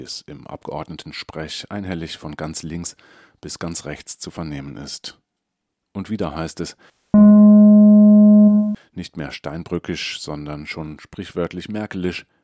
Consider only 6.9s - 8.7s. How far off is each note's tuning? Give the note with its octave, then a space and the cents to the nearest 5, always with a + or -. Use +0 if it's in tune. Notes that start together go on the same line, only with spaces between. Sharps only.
G#3 +15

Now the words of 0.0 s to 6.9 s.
es im Abgeordnetensprech einhellig von ganz links bis ganz rechts zu vernehmen ist. Und wieder heißt es